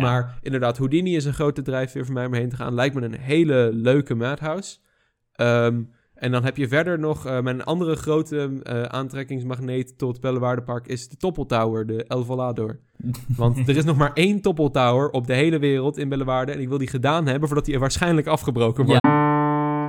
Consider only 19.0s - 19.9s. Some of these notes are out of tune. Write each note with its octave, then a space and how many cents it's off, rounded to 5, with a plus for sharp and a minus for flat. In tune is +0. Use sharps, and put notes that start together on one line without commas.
D3 +15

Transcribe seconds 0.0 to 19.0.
Maar inderdaad, Houdini is een grote drijfveer voor mij om heen te gaan. Lijkt me een hele leuke Madhouse. Ehm, en dan heb je verder nog... eh, mijn andere grote eh, aantrekkingsmagneet tot Bellewaardepark is de Toppel Tower, de El Volador. Want er is nog maar één toppeltower op de hele wereld in Bellewaarde. En ik wil die gedaan hebben voordat die waarschijnlijk afgebroken wordt.